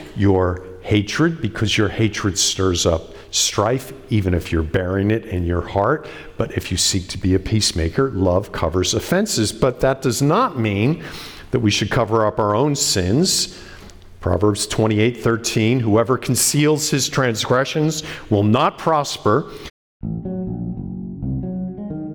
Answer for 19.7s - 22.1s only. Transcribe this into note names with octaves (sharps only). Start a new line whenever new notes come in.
A1
F#3
A#1
F#1
C2
F#3
G#3
D#3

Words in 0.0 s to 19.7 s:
your hatred because your hatred stirs up strife, even if you're bearing it in your heart. But if you seek to be a peacemaker, love covers offenses. But that does not mean that we should cover up our own sins. Proverbs 28 13, whoever conceals his transgressions will not prosper,